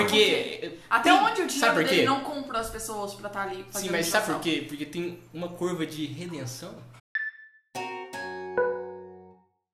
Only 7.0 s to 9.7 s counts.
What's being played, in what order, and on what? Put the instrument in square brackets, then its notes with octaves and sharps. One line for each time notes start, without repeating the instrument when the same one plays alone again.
[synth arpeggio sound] A6
[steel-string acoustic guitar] C4 F#4 A#4
F#2 F#4 G#5
[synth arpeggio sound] B4